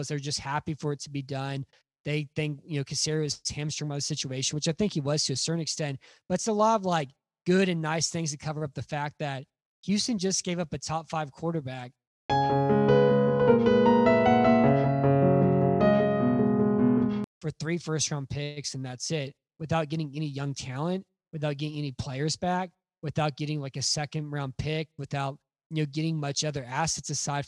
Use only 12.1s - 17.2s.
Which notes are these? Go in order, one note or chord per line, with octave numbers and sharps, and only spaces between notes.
C#3 G#5
C#3
G#3
C#3 B4
G#3
G#3
B4
A#2 A#4
G#3 B4
A#2 A#5
A#2 E5
A#2 F#5
A#2 E5
C#3
C#3
C#3
F#3
F#3
C#3
G#3 D#5
G#3
B2
G#3
G#3
B2
G#3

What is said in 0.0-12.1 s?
is they're just happy for it to be done. They think, you know, hamstrung by the situation, which I think he was to a certain extent, but it's a lot of like good and nice things to cover up the fact that Houston just gave up a top five quarterback